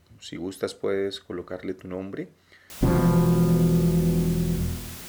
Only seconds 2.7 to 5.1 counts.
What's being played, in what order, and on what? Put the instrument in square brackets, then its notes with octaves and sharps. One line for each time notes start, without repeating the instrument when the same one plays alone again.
[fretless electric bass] E1 B2 F3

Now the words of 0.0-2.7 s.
si gustas puedes colocarle tu nombre.